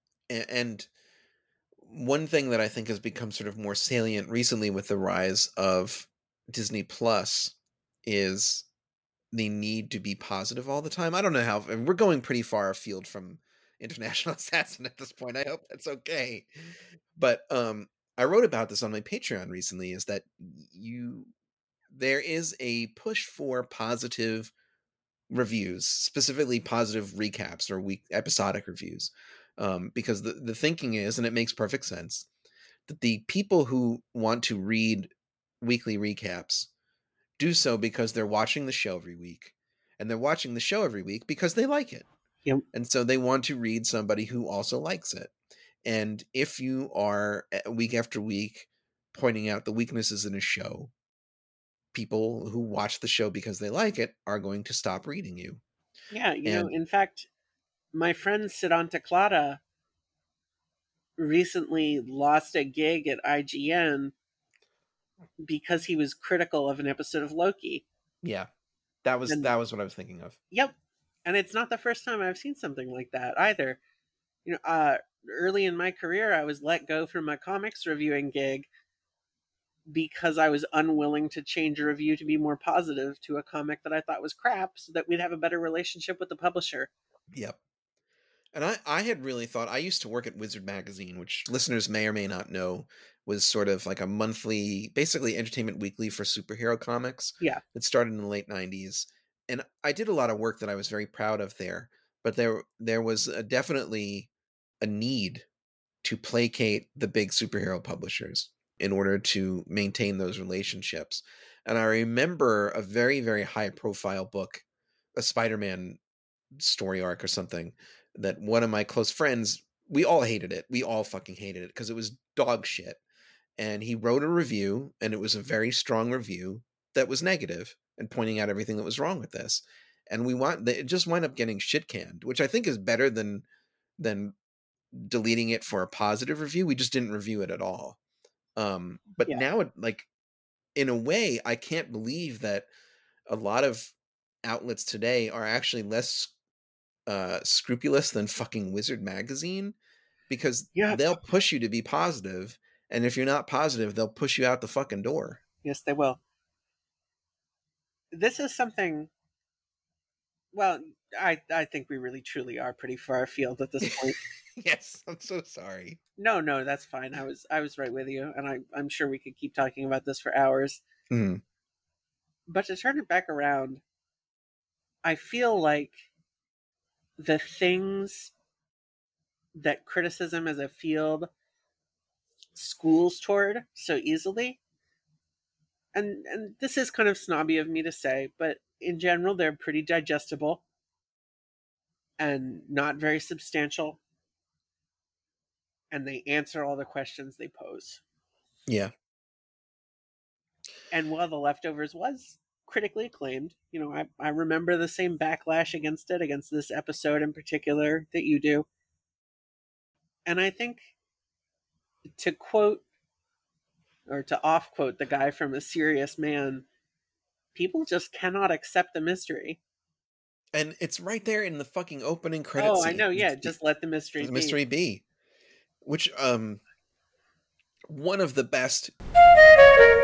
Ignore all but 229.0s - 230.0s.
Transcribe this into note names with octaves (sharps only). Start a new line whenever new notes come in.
F5
D#5
C#5
A#4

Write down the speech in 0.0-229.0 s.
And one thing that I think has become sort of more salient recently with the rise of Disney Plus is the need to be positive all the time. I don't know how, and we're going pretty far afield from International Assassin at this point. I hope that's okay. But um, I wrote about this on my Patreon recently. Is that you? There is a push for positive reviews, specifically positive recaps or week episodic reviews, um, because the the thinking is, and it makes perfect sense, that the people who want to read weekly recaps do so because they're watching the show every week, and they're watching the show every week because they like it, Yep. and so they want to read somebody who also likes it. And if you are uh, week after week pointing out the weaknesses in a show, people who watch the show because they like it are going to stop reading you. Yeah, you know, in fact, my friend Sidanta Clara recently lost a gig at IGN because he was critical of an episode of Loki. Yeah. That was And- that was what I was thinking of. Yep. And it's not the first time I've seen something like that either. You know, uh, early in my career, I was let go from a comics reviewing gig because I was unwilling to change a review to be more positive to a comic that I thought was crap so that we'd have a better relationship with the publisher. Yep. And I, I had really thought I used to work at Wizard Magazine, which listeners may or may not know was sort of like a monthly, basically entertainment weekly for superhero comics. Yeah. It started in the late '90s, and I did a lot of work that I was very proud of there. But there, there was a, definitely a need to placate the big superhero publishers in order to maintain those relationships. And I remember a very, very high profile book, a Spider-Man story arc or something that one of my close friends we all hated it. We all fucking hated it because it was dog shit. And he wrote a review and it was a very strong review that was negative and pointing out everything that was wrong with this. And we want it just wound up getting shit canned which i think is better than than deleting it for a positive review. We just didn't review it at all. Um but Yeah. now it like in a way i can't believe that a lot of outlets today are actually less uh scrupulous than fucking wizard magazine because Yeah. they'll push you to be positive and if you're not positive they'll push you out the fucking door Yes, they will. This is something. Well, I I think we really truly are pretty far afield at this point. yes i'm so sorry no, no, that's fine. I was I was right with you, and I I'm sure we could keep talking about this for hours. Mhm. But to turn it back around, I feel like the things that criticism as a field schools toward so easily. And and this is kind of snobby of me to say but in general they're pretty digestible and not very substantial. And they answer all the questions they pose. Yeah. and while the leftovers was critically acclaimed you know I, I remember the same backlash against it against this episode in particular that you do and i think to quote or to off quote the guy from a serious man people just cannot accept the mystery And it's right there in the fucking opening credits. oh i know yeah just let the mystery the be. mystery be. Which um one of the best